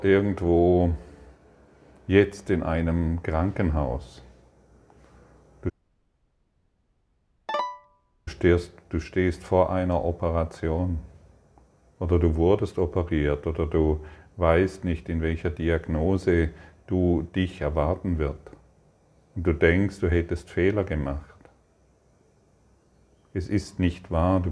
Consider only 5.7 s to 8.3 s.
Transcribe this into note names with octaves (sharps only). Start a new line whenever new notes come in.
A5
D5
B5